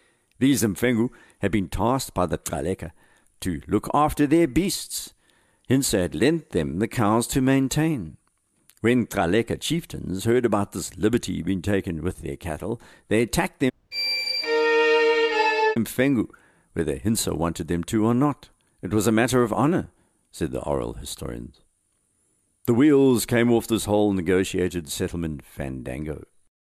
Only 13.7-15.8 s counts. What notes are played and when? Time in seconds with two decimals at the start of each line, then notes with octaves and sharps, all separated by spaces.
13.94 D7
14.46 D#4 A#4
15.31 A4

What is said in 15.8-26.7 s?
Mfengu, whether Hintsa wanted them to or not. It was a matter of honor said the oral historians. The wheels came off this whole negotiated settlement fandango.